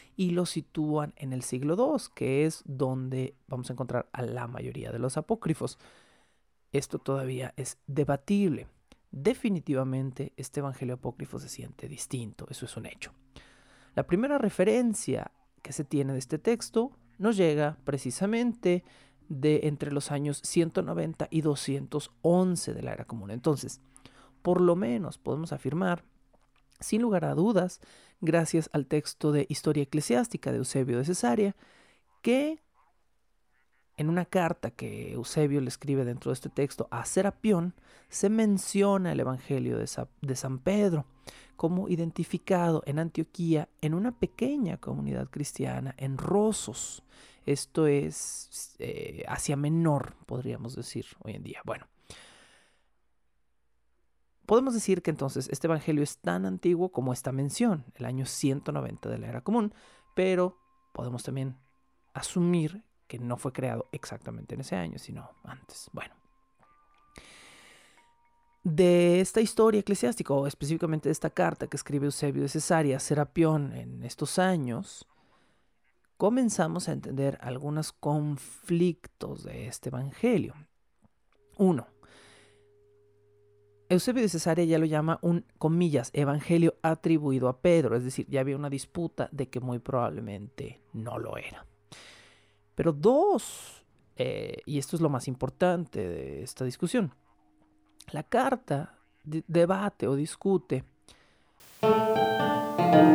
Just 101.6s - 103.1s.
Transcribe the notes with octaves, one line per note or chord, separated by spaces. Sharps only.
A3
G5
D4
F3
D#3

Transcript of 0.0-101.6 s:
y lo sitúan en el siglo II, que es donde vamos a encontrar a la mayoría de los apócrifos. Esto todavía es debatible. Definitivamente este Evangelio apócrifo se siente distinto, eso es un hecho. La primera referencia que se tiene de este texto nos llega precisamente de entre los años 190 y 211 de la era común. Entonces, por lo menos podemos afirmar, sin lugar a dudas, gracias al texto de Historia Eclesiástica de Eusebio de Cesarea, que en una carta que Eusebio le escribe dentro de este texto a Serapión, se menciona el Evangelio de, San Pedro como identificado en Antioquía en una pequeña comunidad cristiana en Rosos. Esto es eh, Asia Menor, podríamos decir hoy en día. Bueno, podemos decir que entonces este Evangelio es tan antiguo como esta mención, el año 190 de la era común, pero podemos también asumir que no fue creado exactamente en ese año, sino antes. Bueno. de esta historia eclesiástica, o específicamente de esta carta que escribe Eusebio de Cesarea Serapión en estos años, comenzamos a entender algunos conflictos de este evangelio. Uno, Eusebio de Cesarea ya lo llama un, comillas, evangelio atribuido a Pedro, es decir, ya había una disputa de que muy probablemente no lo era. Pero dos, eh, y esto es lo más importante de esta discusión, la carta debate o discute